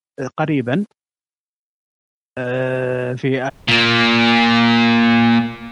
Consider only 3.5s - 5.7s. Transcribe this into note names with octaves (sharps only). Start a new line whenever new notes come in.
A#2 A#3